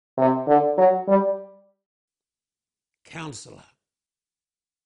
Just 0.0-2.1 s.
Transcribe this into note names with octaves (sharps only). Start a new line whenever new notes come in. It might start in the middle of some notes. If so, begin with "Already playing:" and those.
C3
D3
F#3
G3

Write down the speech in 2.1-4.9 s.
Counselor,